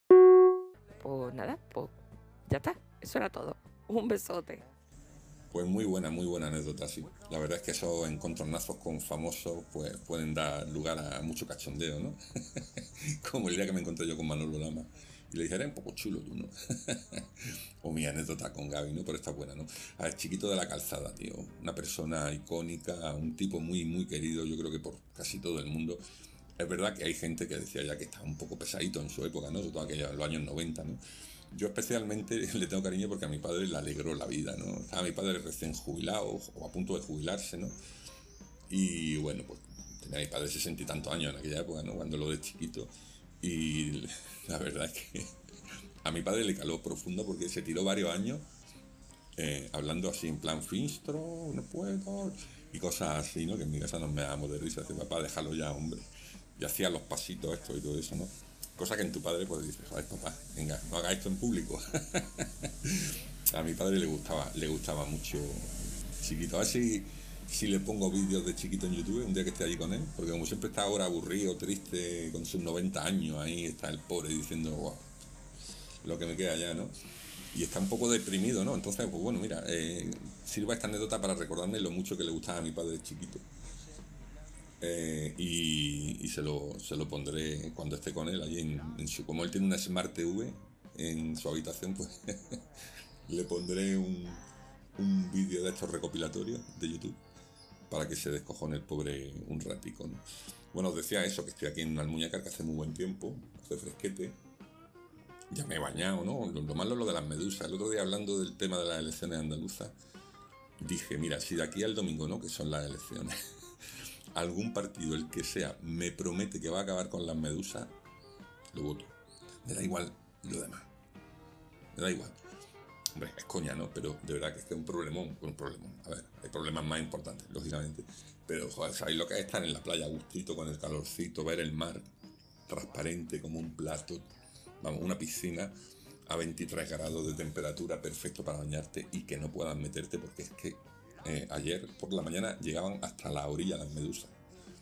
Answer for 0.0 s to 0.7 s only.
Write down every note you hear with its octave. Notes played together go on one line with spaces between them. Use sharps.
F#4